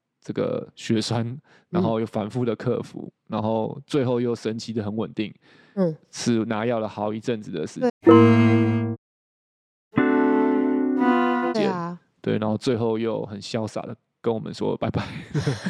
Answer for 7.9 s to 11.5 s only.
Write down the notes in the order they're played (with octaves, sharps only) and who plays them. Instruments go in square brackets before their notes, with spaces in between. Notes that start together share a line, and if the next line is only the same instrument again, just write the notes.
[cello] A2 A#3 [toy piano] E4 A#4 C6
[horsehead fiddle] A3 [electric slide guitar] C4 D4 F#4
[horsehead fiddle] B3 F4